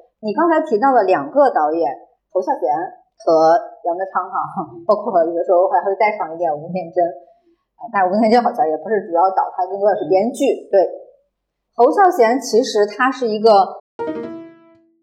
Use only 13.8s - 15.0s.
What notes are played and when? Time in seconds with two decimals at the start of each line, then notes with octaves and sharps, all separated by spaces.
13.99 A#4
14.07 D#4
14.15 A#3
14.23 E4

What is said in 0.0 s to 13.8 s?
你刚才提到的两个导演侯孝贤和杨德昌哈，包括有的时候还会带上一点吴念真啊，但吴念真好像也不是主要导，他更多的是编剧。对，侯孝贤其实他是一个